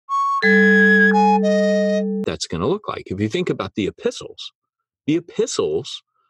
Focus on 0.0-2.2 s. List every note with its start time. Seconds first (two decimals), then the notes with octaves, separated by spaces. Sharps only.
0.10 C#6
0.42 G3 A4 G#6
1.13 G#5
1.43 D#5